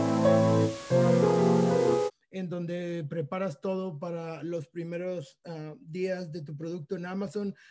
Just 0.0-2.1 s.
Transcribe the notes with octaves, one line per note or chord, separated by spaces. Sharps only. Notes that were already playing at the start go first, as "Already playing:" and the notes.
Already playing: A2 E3 A3 C4 E4 D5
C#5
C3 F3 A#3 C5
B4
G#4
G4
B4
G#4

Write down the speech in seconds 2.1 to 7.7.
en donde preparas todo para los primeros ah, días de tu producto en Amazon,